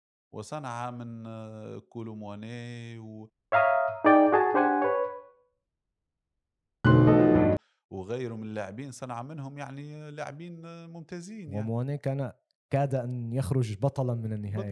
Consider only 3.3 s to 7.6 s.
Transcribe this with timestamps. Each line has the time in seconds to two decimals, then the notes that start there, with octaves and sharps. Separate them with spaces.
3.52 C#5 E5 F5 A#5 D#6
4.05 D#4 G#4 D5 G5
4.32 F#4 G#4 A5
4.54 D4 G4 C5 F#5 G#5
4.82 B4 C#5
6.85 B1 F2 B2 D3 A3 C4 C6 F#6
7.07 E3 A3 F#4 A4 D#5
7.19 F3
7.35 G2 F#3 D4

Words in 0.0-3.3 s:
وصنع من كولومواني